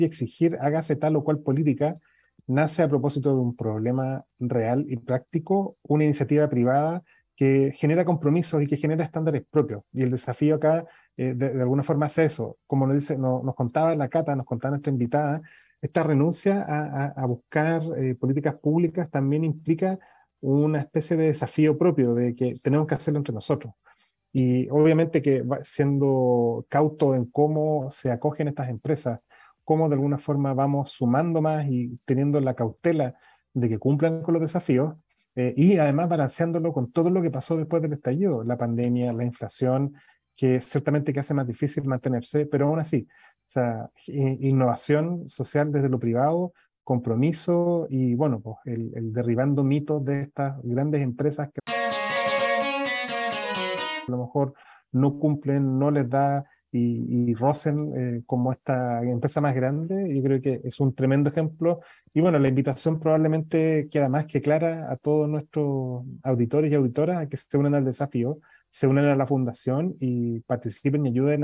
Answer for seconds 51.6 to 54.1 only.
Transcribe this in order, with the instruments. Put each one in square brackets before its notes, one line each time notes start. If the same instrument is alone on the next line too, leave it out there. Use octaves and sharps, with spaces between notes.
[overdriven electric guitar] A#3 [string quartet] C#5
[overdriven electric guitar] G#3
B3
A#3
G#3
A#3
C#4
B3
[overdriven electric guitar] A#3 [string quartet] C#5
[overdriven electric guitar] G#3
[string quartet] B4
[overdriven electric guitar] F#3
D#4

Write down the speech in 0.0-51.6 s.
y exigir, hágase tal o cual política, nace a propósito de un problema real y práctico, una iniciativa privada que genera compromisos y que genera estándares propios. Y el desafío acá, eh, de, alguna forma, es eso. Como nos, dice, nos contaba la Cata, nos contaba nuestra invitada, esta renuncia a, buscar eh, políticas públicas también implica una especie de desafío propio, de que tenemos que hacerlo entre nosotros. Y obviamente que siendo cauto en cómo se acogen estas empresas, cómo de alguna forma vamos sumando más y teniendo la cautela de que cumplan con los desafíos, eh, y además balanceándolo con todo lo que pasó después del estallido, la pandemia, la inflación, que ciertamente que hace más difícil mantenerse, pero aún así, o sea, innovación social desde lo privado, compromiso y bueno, pues el, el derribando mitos de estas grandes empresas que